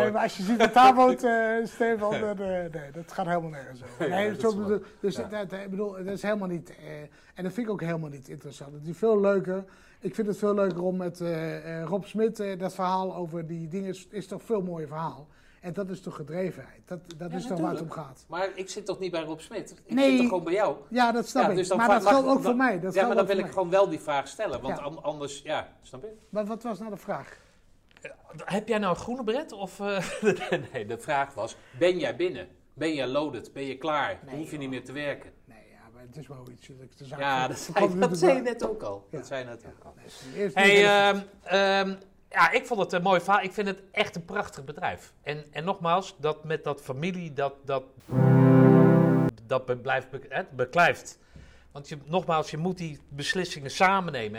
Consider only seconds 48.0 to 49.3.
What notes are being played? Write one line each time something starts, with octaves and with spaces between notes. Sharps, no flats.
C3 E3 G3